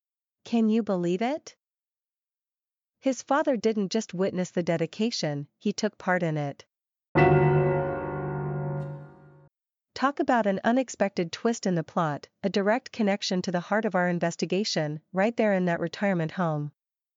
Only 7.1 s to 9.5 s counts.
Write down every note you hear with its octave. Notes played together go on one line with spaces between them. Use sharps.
G1 D#2 F4 F#4 B6 E7